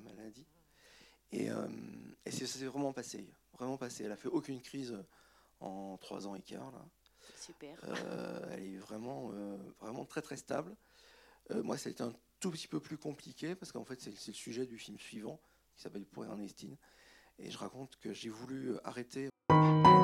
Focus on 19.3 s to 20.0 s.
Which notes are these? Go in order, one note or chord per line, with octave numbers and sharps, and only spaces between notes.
D#3 B5
F#3 B5